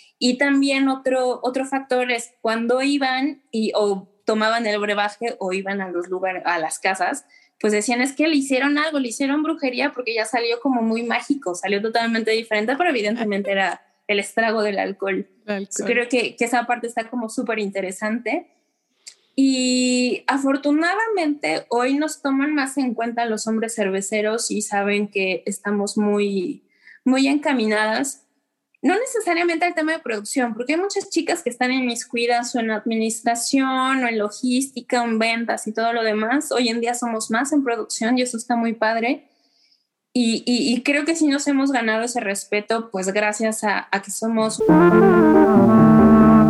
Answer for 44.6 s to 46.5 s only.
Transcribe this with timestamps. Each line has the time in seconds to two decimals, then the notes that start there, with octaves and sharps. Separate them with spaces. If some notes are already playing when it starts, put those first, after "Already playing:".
Already playing: A4
44.69 F3 D#4
44.80 F4
44.91 A3 F4
45.01 G4
45.12 A3 F4
45.23 D#4
45.34 D#4 G4
45.45 A3
45.56 A#2 G3
45.66 A3
45.78 D#3
45.99 D#2
46.21 D#3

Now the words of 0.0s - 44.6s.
Y también otro, otro factor es cuando iban y o tomaban el brebaje o iban a los lugares, a las casas, pues decían es que le hicieron algo, le hicieron brujería porque ya salió como muy mágico, salió totalmente diferente, pero evidentemente era el estrago del alcohol. Creo que, que, esa parte está como súper interesante. Y afortunadamente hoy nos toman más en cuenta los hombres cerveceros y saben que estamos muy, muy encaminadas no necesariamente el tema de producción, porque hay muchas chicas que están en mis cuidas o en administración o en logística o en ventas y todo lo demás. Hoy en día somos más en producción y eso está muy padre. Y, creo que sí nos hemos ganado ese respeto, pues gracias a, a que somos